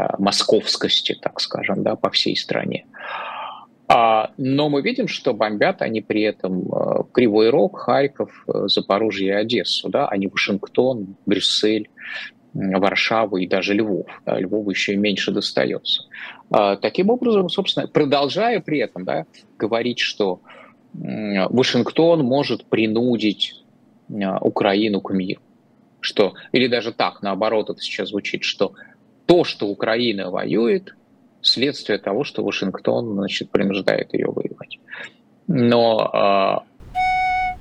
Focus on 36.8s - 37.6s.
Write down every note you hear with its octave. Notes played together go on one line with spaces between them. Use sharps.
F#5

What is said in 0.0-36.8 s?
московскости, так скажем, да, по всей стране. Но мы видим, что бомбят они при этом э, Кривой Рог, Харьков, э, Запорожье и Одессу, да, а не Вашингтон, Брюссель, Варшаву и даже Львов. Да, Львову еще и меньше достается. А, таким образом, собственно, продолжая при этом да, говорить, что Вашингтон может принудить Украину к миру. Что, или даже так, наоборот, это сейчас звучит, что то, что Украина воюет, следствие того, что Вашингтон значит, принуждает ее воевать. Но,